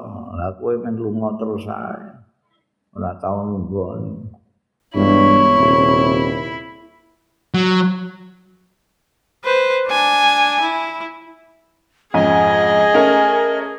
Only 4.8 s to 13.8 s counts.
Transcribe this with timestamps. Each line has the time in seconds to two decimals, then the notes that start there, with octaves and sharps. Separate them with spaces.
4.95 E1 G2 E4 C#5
5.58 D#1 C3
7.54 F#3
9.44 B4 C5
9.88 D4 G#5
10.61 E4
12.14 F2 G#2 C#4 G#4 D#5 G#5
12.94 A3 C#4 A#4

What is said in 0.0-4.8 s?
lah kowe men lunga terus ae ora tau nunggu